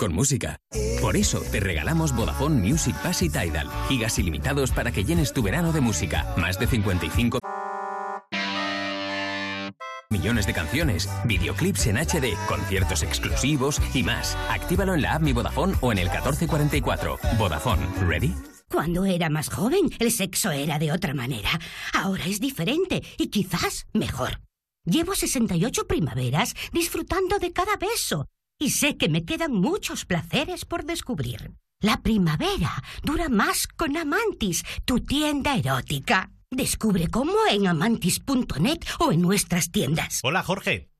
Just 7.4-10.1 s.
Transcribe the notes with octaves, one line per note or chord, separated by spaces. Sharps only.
G3 G#3
G2 E4
D#5 E5 D#6
A5 C6
C5 E5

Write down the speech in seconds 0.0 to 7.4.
con música. Por eso te regalamos Vodafone Music Pass y Tidal. Gigas ilimitados para que llenes tu verano de música. Más de 55